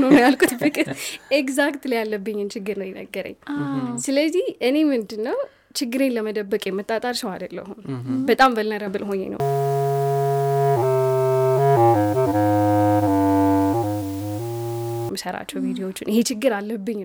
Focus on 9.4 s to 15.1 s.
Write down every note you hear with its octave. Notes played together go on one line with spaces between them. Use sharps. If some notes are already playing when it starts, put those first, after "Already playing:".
Already playing: C#3
A#2
C3
C#3
A#2
G#2
C3
G2
G#2
G#2
G2
A#2
G#2
G2
G#2
A#2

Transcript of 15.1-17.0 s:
የምሰራቸው ቪዲዮዎችን። ይሄ ችግር አለብኝ